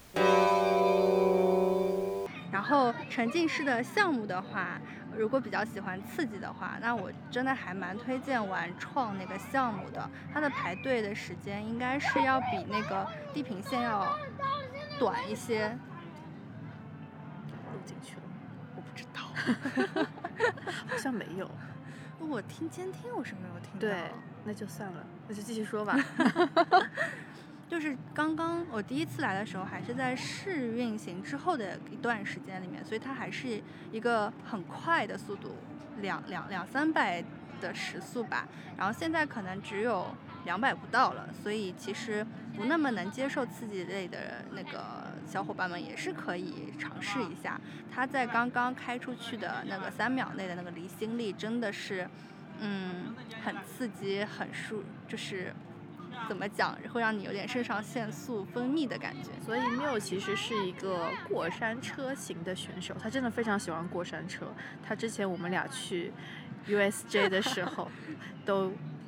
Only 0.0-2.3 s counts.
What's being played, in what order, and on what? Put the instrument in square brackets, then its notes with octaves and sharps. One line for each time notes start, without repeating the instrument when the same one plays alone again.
[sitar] G2 [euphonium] F#3
[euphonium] F#3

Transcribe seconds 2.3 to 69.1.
然后沉浸式的项目的话，如果比较喜欢刺激的话，那我真的还蛮推荐玩创那个项目的。它的排队的时间应该是要比那个地平线要短一些。录进去了，我不知道，好像没有。我听监听，我是没有听到。对，那就算了，那就继续说吧。就是刚刚我第一次来的时候，还是在试运行之后的一段时间里面，所以它还是一个很快的速度，两两两三百的时速吧。然后现在可能只有两百不到了，所以其实不那么能接受刺激类的那个小伙伴们也是可以尝试一下。它在刚刚开出去的那个三秒内的那个离心力真的是，嗯，很刺激，很舒，就是。怎么讲会让你有点肾上腺素分泌的感觉？所以缪其实是一个过山车型的选手，他真的非常喜欢过山车。他之前我们俩去 USJ 的时候，都